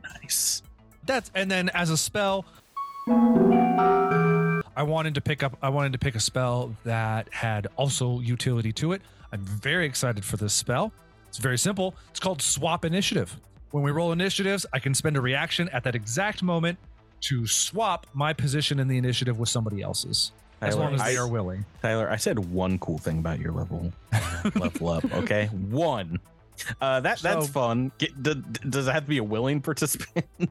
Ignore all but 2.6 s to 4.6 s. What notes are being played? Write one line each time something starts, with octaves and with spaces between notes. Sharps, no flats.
C#6
A#3 B3 B4 E5 G#5
F3 G3 A#3 C4 F#4 G4
F5 F#5 D7
G4 F#5 A#5 D6 E6 F6
E3 G#4 D6 G6 D7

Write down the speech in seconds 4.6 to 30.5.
I wanted to pick up I wanted to pick a spell that had also utility to it. I'm very excited for this spell. It's very simple. It's called Swap Initiative. When we roll initiatives, I can spend a reaction at that exact moment to swap my position in the initiative with somebody else's. As Tyler, long as they I- are willing. Tyler, I said one cool thing about your level level up. Okay, one. Uh, that that's So- fun. Get, d- d- does it have to be a willing participant?